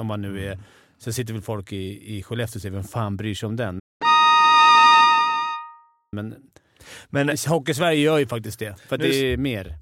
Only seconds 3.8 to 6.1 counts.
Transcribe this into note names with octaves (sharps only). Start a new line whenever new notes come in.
A#5 D#6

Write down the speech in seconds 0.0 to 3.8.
om man nu är... Sen sitter väl folk i, i Skellefteå och säger “Vem fan bryr sig om den?”